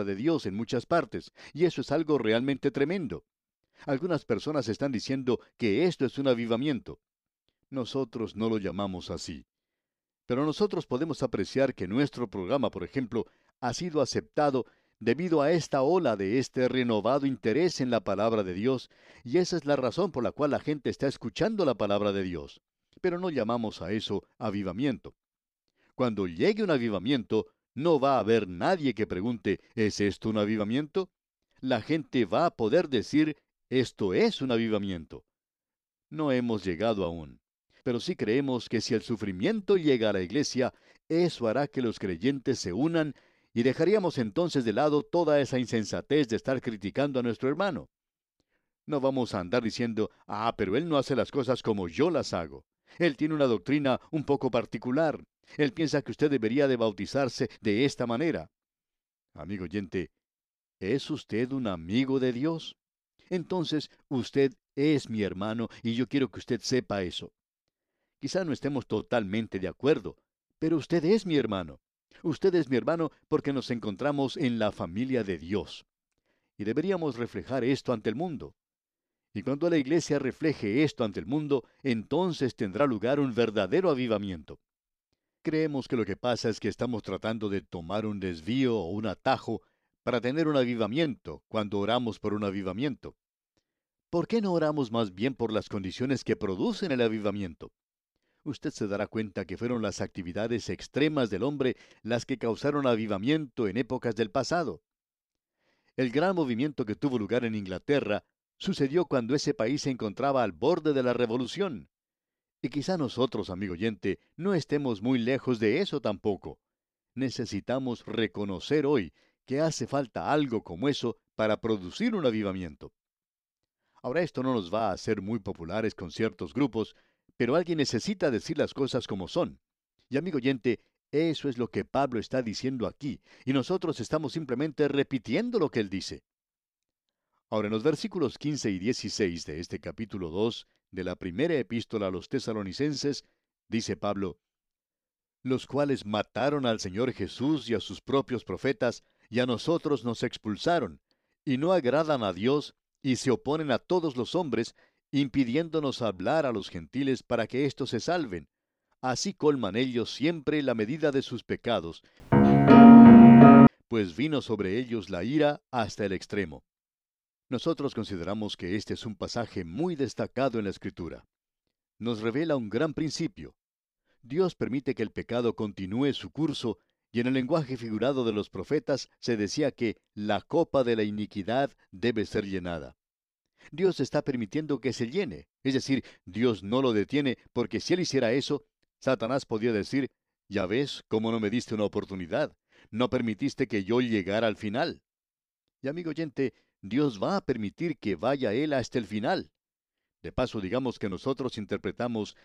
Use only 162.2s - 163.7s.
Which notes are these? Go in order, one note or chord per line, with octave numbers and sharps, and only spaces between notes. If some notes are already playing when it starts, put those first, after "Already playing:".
C#2
C#3 A#3
C#2
C#3 A#3